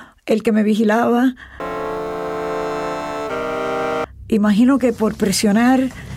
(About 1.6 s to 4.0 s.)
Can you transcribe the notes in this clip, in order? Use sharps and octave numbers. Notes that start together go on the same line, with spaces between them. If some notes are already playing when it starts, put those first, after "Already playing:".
Already playing: D3 F3 A3 C4 C#4
C4
C3 D#3 G3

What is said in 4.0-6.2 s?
imagino que por presionar,